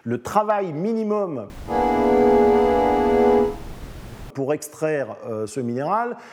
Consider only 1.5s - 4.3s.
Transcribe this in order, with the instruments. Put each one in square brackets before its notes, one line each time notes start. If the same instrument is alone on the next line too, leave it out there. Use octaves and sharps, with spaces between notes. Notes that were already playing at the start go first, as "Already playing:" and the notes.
[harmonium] A#3 B3 D4 E4 G#4